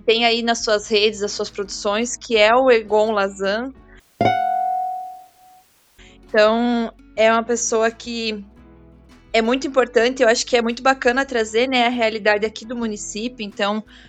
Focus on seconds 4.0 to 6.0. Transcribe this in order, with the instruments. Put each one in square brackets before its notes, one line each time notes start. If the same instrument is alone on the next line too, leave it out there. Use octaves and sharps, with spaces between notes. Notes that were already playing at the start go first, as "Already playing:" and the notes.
[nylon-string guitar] F5 F#5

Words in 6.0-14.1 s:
Então, é uma pessoa que é muito importante, eu acho que é muito bacana trazer né, a realidade aqui do município. Então,